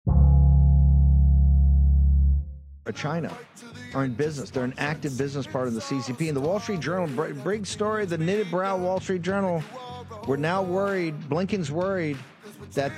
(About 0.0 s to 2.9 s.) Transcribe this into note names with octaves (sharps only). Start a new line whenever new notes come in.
C#2 C#3 F3